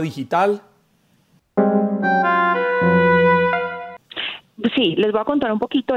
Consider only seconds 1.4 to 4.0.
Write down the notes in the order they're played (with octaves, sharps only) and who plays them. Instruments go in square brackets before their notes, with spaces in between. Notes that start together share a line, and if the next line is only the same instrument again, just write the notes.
[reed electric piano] G3 G#3 C4
[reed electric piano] F#3 C#4 [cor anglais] G5
[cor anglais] F4
B4
[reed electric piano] F2 F3 F#3
F5